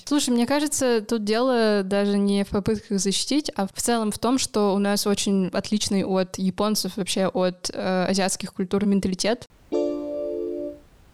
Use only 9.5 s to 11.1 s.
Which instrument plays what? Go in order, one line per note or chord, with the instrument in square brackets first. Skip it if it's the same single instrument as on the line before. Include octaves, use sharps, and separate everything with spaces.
[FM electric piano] D4 F4 A4 C5 D5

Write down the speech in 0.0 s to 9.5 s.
Слушай, мне кажется, тут дело даже не в попытках защитить, а в целом в том, что у нас очень отличный от японцев, вообще от э, азиатских культур менталитет.